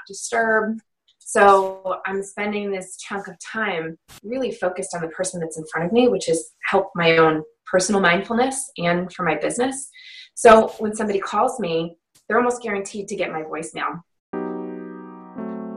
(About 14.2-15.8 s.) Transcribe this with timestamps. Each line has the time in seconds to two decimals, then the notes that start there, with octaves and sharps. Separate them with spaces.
14.33 F#3 B3 D#4 G4
15.36 F#3 A3 C4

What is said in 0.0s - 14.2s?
disturb so I'm spending this chunk of time really focused on the person that's in front of me, which is help my own personal mindfulness and for my business. So when somebody calls me, they're almost guaranteed to get my voicemail.